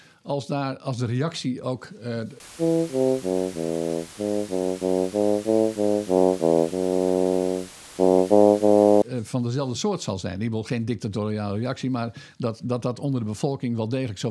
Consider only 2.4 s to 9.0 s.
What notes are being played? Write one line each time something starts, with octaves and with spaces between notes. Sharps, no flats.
E3
C3
F#2
E2
G#2
F#2
F#2
G#2
A2
G#2
F#2
E2
F#2
F#2
G#2
G#2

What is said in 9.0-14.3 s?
van dezelfde soort zal zijn. Ik wil geen dictatoriale reactie, maar dat, dat dat onder de bevolking wel degelijk zo